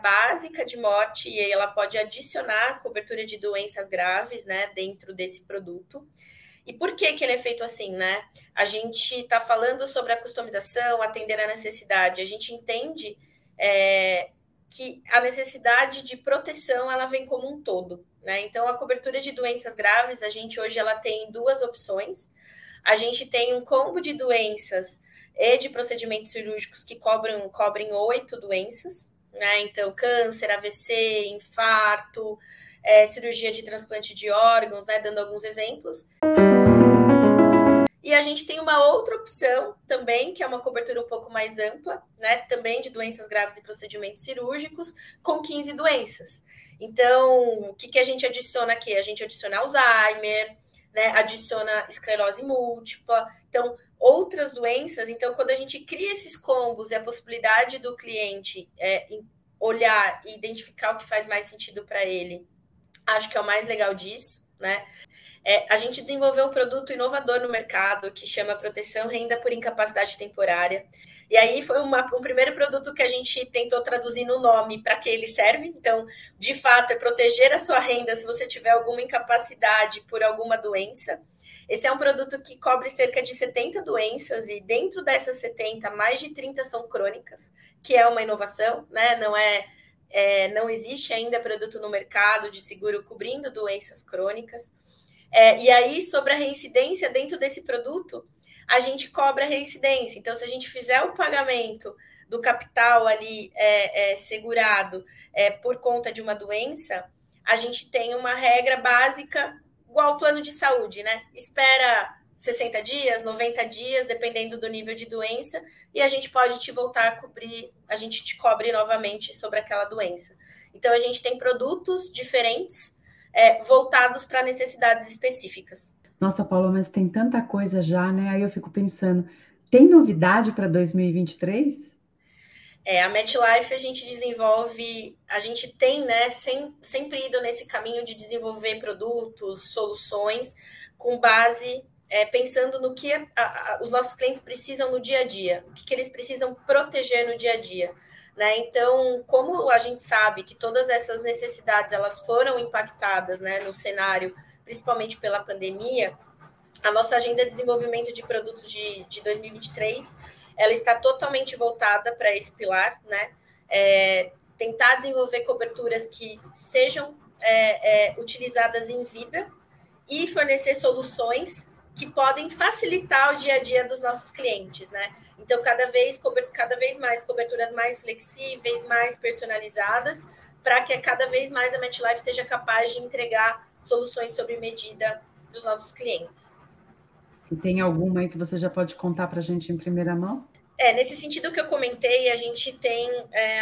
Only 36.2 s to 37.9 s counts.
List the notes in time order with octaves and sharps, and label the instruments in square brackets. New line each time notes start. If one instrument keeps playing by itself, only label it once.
[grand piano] D#4
G3
B3
A#2
B3
B3
C#4
G#3
E4
E4
C#4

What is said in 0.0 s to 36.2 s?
básica de morte e aí ela pode adicionar cobertura de doenças graves, né, dentro desse produto. E por que, que ele é feito assim, né? A gente está falando sobre a customização, atender a necessidade. A gente entende é, que a necessidade de proteção ela vem como um todo, né? Então, a cobertura de doenças graves, a gente hoje ela tem duas opções. A gente tem um combo de doenças e de procedimentos cirúrgicos que cobrem, cobrem oito doenças, né? Então, câncer, AVC, infarto, é, cirurgia de transplante de órgãos, né? Dando alguns exemplos.